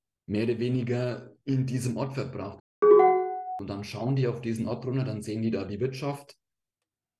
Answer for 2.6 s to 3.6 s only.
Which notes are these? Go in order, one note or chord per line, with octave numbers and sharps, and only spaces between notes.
G#4
F#4
F#5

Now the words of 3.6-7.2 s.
Und dann schauen die auf diesen Ort runter, dann sehen die da die Wirtschaft,